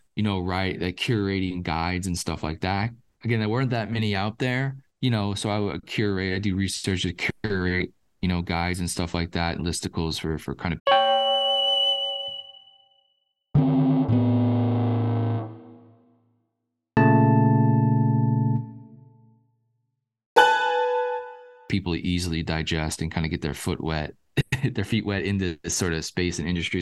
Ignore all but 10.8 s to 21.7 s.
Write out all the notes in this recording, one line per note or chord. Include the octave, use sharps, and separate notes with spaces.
C#5 G5 F#7
D3 D#3 C4
A2 B3
A#2 C#3 A3 A5
B4 G#5 A5 F#6 F#7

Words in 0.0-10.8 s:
you know, right, like curating guides and stuff like that. Again, there weren't that many out there, you know, so I would curate, I do research to curate you know, guides and stuff like that, listicles for for kind of